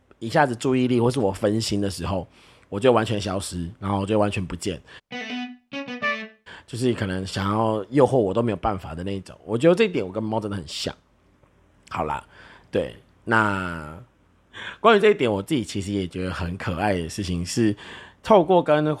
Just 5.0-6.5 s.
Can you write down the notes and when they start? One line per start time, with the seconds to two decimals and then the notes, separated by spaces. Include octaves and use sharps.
5.12 B3
5.21 A3
5.30 B3
5.73 C#4
5.88 B3
6.02 A3 D5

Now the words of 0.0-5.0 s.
一下子注意力或是我分心的时候，我就完全消失，然后我就完全不见，